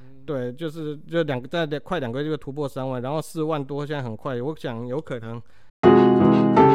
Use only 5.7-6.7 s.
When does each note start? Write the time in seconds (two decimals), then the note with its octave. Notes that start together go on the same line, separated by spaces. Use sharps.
5.83 C3 F3 G#3 F#4 G#4
6.20 C3 E3 G#3
6.56 C#3 G4 A4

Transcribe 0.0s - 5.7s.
对，就是就两个在快两个月就突破三万，然后四万多，现在很快，我想有可能。